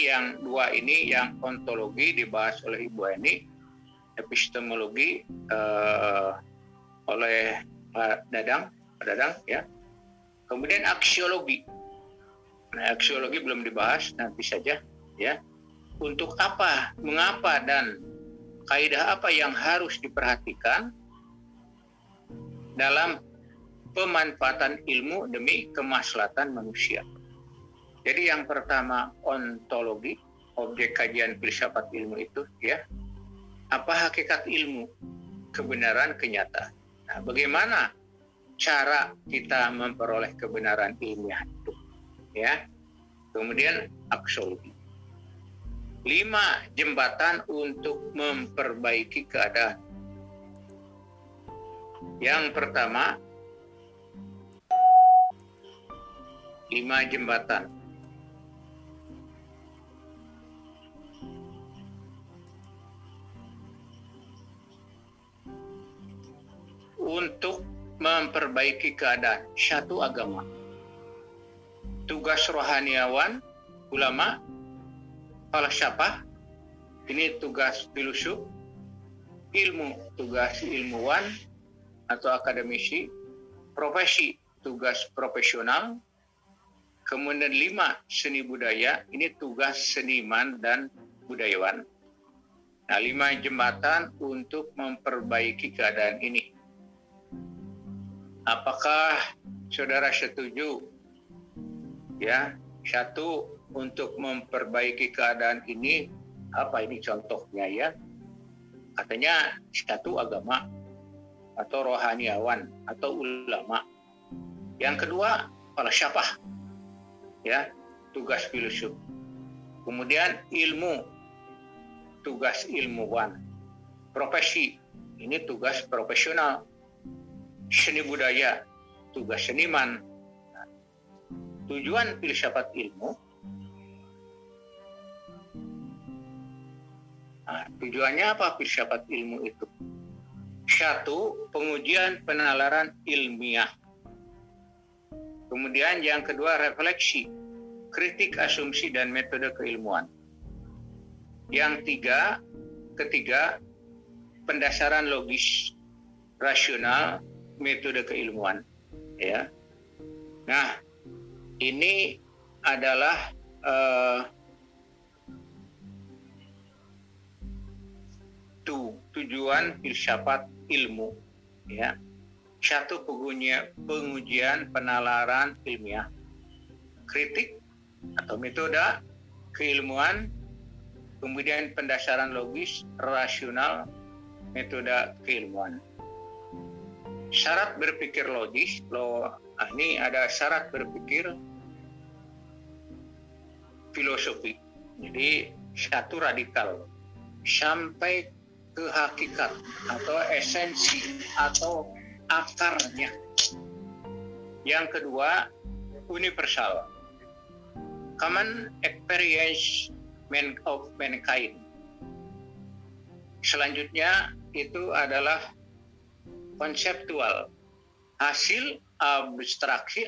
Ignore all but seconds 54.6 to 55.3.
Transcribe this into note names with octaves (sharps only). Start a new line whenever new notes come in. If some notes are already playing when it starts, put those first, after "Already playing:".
F#5